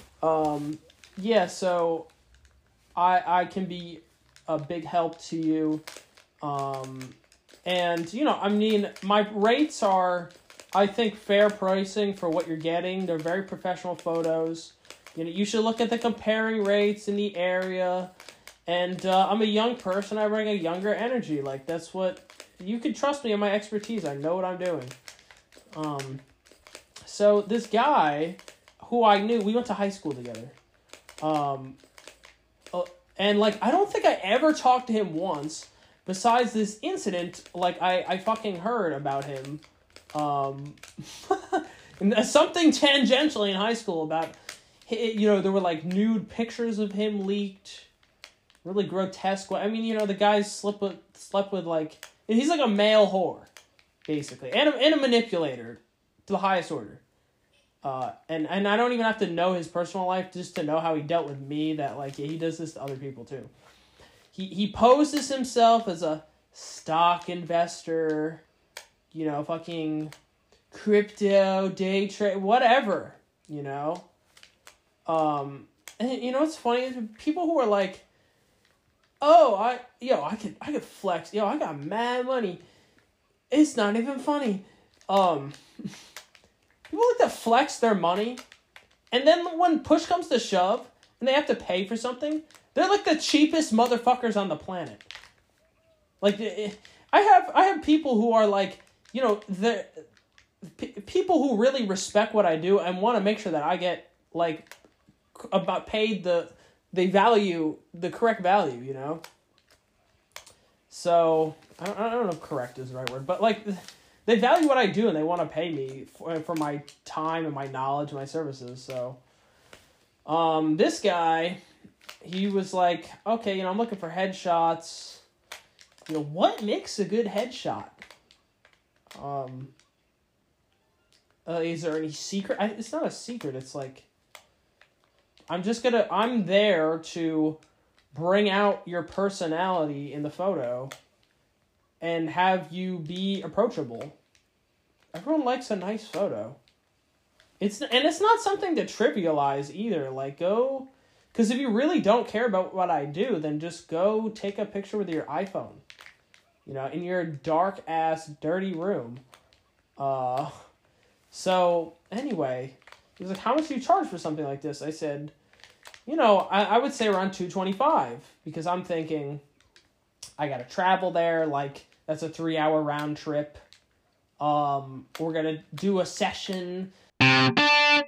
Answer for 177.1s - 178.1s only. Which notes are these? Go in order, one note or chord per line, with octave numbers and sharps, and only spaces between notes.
C3
D4